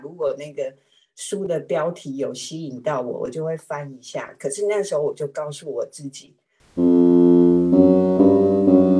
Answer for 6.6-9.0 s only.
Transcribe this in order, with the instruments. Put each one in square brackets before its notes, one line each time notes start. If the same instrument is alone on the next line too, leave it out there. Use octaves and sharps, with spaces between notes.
[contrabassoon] F2
F#2
G2
F#2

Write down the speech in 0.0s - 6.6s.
如果那个书的标题有吸引到我，我就会翻一下。可是那时候我就告诉我自己，